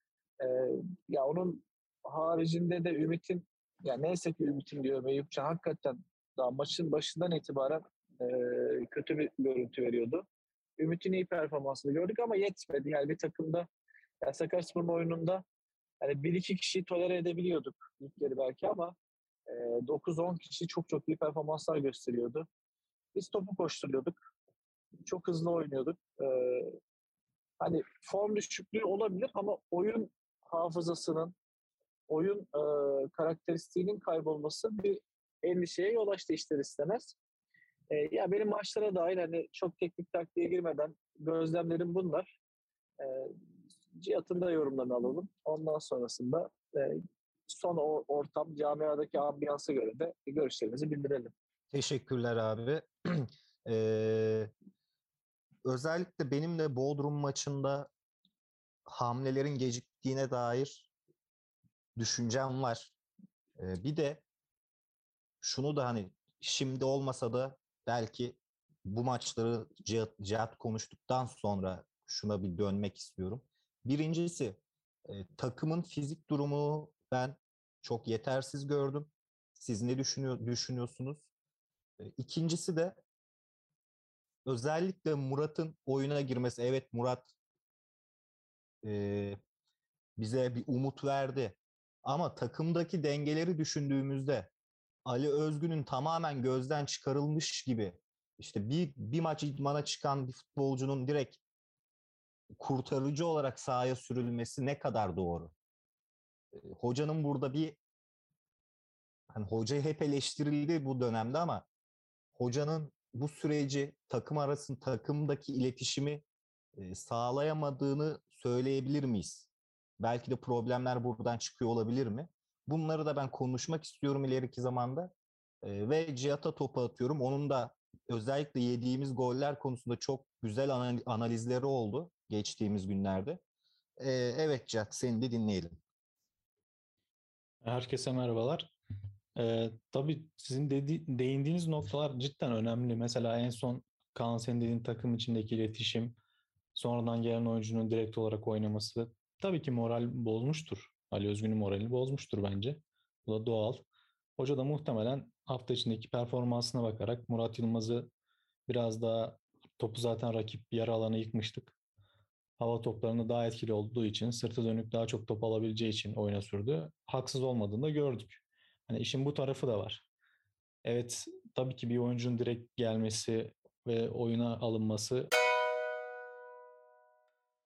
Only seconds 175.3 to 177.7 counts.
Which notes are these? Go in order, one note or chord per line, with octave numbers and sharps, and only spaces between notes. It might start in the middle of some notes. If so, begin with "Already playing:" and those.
B4 D#5 F#5 B5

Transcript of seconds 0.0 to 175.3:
E, ya onun haricinde de Ümit'in ya neyse ki Ümit'in diyor Eyüpcan hakikaten daha maçın başından itibaren e, kötü bir görüntü veriyordu. Ümit'in iyi performansını gördük ama yetmedi. Yani bir takımda yani Sakaryaspor'un oyununda yani bir iki kişiyi tolere edebiliyorduk ilkleri belki ama e, 9-10 kişi çok çok iyi performanslar gösteriyordu. Biz topu koşturuyorduk. Çok hızlı oynuyorduk. E, hani form düşüklüğü olabilir ama oyun hafızasının, oyun e, karakteristiğinin kaybolması bir endişeye yol açtı ister istemez. E, ya benim maçlara dahil hani çok teknik taktiğe girmeden gözlemlerim bunlar. E, Cihat'ın da yorumlarını alalım. Ondan sonrasında e, son o ortam, camiadaki ambiyansa göre de görüşlerimizi bildirelim. Teşekkürler abi. ee, özellikle benim de Bodrum maçında hamlelerin geciktiğine dair düşüncem var. Ee, bir de şunu da hani şimdi olmasa da belki bu maçları Cihat, Cihat konuştuktan sonra şuna bir dönmek istiyorum. Birincisi e, takımın fizik durumu ben çok yetersiz gördüm. Siz ne düşünüyor, düşünüyorsunuz? E, ikincisi de özellikle Murat'ın oyuna girmesi. Evet Murat e, bize bir umut verdi. Ama takımdaki dengeleri düşündüğümüzde Ali Özgün'ün tamamen gözden çıkarılmış gibi işte bir, bir maç idmana çıkan bir futbolcunun direkt kurtarıcı olarak sahaya sürülmesi ne kadar doğru? Hocanın burada bir hani hoca hep eleştirildi bu dönemde ama hocanın bu süreci takım arasında takımdaki iletişimi sağlayamadığını söyleyebilir miyiz? Belki de problemler buradan çıkıyor olabilir mi? Bunları da ben konuşmak istiyorum ileriki zamanda. Ve Cihat'a topu atıyorum. Onun da özellikle yediğimiz goller konusunda çok güzel analizleri oldu geçtiğimiz günlerde. Ee, evet Cihat seni de dinleyelim. Herkese merhabalar. Ee, tabii sizin dedi, değindiğiniz noktalar cidden önemli. Mesela en son Kaan senin dediğin takım içindeki iletişim, sonradan gelen oyuncunun direkt olarak oynaması tabii ki moral bozmuştur. Ali Özgün'ün moralini bozmuştur bence. Bu da doğal. Hoca da muhtemelen hafta içindeki performansına bakarak Murat Yılmaz'ı biraz daha topu zaten rakip yarı alanı yıkmıştık hava toplarında daha etkili olduğu için, sırtı dönük daha çok top alabileceği için oyuna sürdü. Haksız olmadığını da gördük. Hani işin bu tarafı da var. Evet tabii ki bir oyuncunun direkt gelmesi ve oyuna alınması